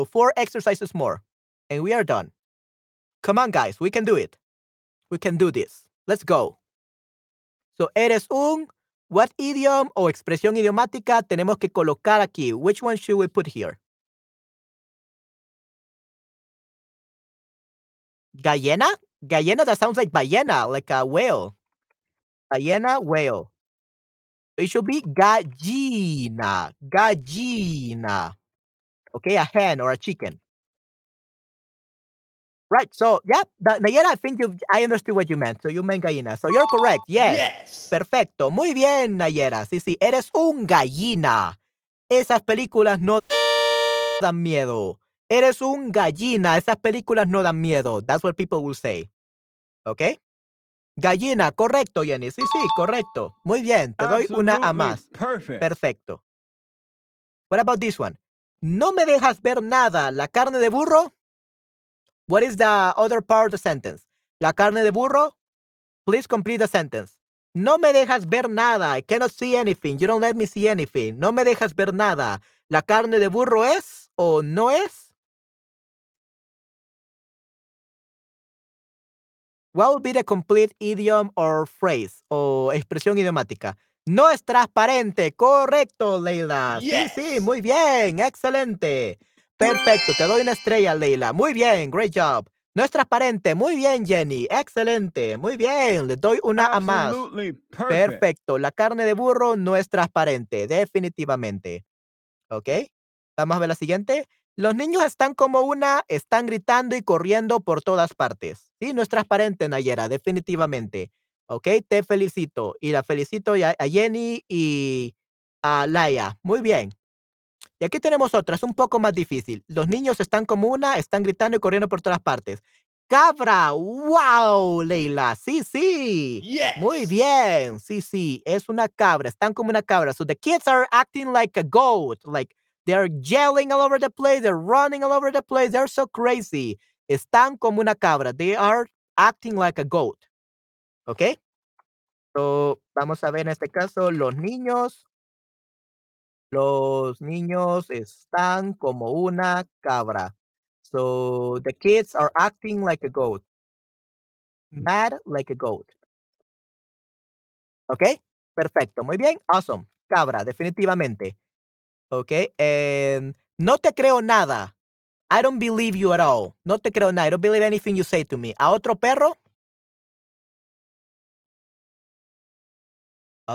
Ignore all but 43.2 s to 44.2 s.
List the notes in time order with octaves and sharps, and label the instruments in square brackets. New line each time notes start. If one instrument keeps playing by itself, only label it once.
[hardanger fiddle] A#4 D5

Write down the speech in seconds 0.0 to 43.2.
four exercises more and we are done. Come on, guys. We can do it. We can do this. Let's go. So eres un, what idiom o expresión idiomática tenemos que colocar aquí? Which one should we put here? Gallina? Gallina, that sounds like ballena, like a whale. Ballena, whale. It should be gallina. Gallina. Okay, a hen or a chicken. Right. So, yeah, Nayera, I think you I understood what you meant. So you meant gallina. So you're correct. Yes. yes. Perfecto. Muy bien, Nayera. Sí, sí. Eres un gallina. Esas películas no